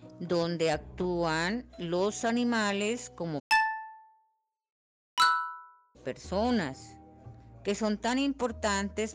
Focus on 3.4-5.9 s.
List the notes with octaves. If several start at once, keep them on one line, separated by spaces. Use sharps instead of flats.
A5 A6
B5 E6 F#6